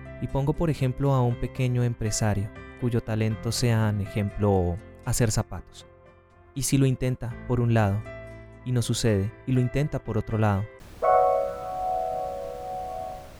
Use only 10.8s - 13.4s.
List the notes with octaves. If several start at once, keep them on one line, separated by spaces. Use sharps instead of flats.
B4 C#5 D#5 E5 F#5 C#6